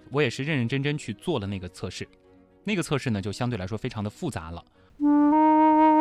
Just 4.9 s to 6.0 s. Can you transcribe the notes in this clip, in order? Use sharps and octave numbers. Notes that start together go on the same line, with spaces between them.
D4
D#4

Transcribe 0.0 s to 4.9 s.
我也是认认真真去做了那个测试。那个测试呢，就相对来说非常的复杂了。